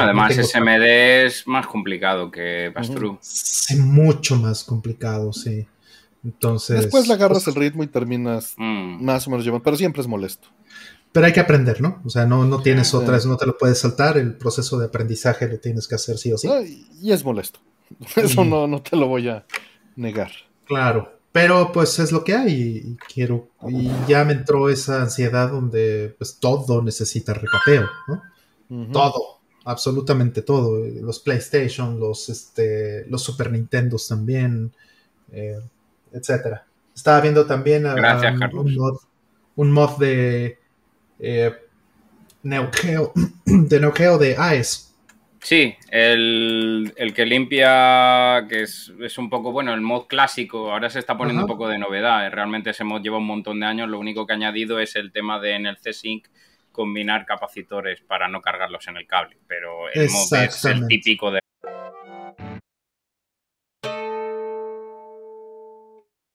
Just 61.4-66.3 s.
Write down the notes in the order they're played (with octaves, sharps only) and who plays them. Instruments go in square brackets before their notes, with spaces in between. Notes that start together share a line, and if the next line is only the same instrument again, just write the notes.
[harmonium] F#3 C5 E5 [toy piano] A#4 F5
[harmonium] G4
F3 G3 F#5
[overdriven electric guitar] F#2 A2 [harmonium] D4 A4 F#5
[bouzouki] A3 A4 D#5